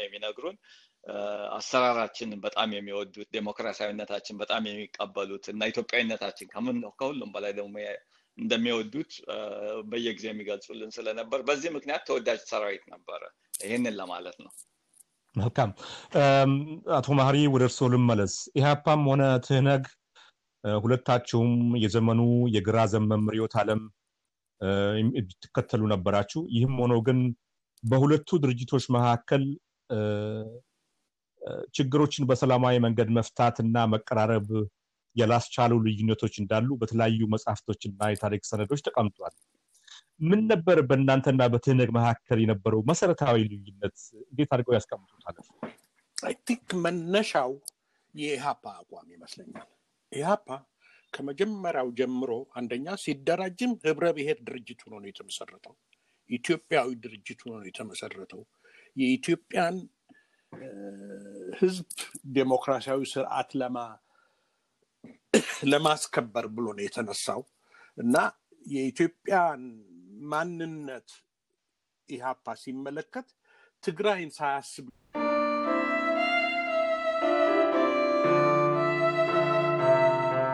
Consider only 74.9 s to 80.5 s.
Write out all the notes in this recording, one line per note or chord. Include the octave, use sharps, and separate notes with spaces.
A#3 D4 D5
C4 E4 E5
F5
E5
D4 F4
E4 G4
C4 E4 D5
D3 F3
E5
D3 F3
C3 E5
C3